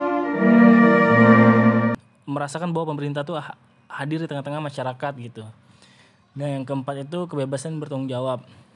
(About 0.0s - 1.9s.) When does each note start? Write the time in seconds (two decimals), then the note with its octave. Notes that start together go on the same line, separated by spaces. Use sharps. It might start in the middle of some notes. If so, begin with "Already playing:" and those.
Already playing: D4 F4
0.35 E3 G3 A#3 A#4 D5
1.09 A#2 A3 C4